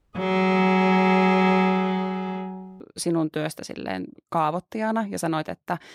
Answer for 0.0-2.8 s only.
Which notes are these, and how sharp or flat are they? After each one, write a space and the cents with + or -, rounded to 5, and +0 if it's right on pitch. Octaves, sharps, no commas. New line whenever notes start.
F#3 +25 G#4 +5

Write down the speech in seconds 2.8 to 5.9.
sinun työstä silleen kaavoittajana, ja sanoit, että,